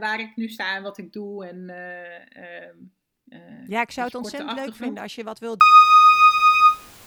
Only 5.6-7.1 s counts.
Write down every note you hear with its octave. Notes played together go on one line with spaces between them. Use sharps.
D#6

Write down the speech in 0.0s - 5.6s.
waar ik nu sta en wat ik doe? En, ehm, ja, ik zou het ontzettend leuk vinden als je wat wilt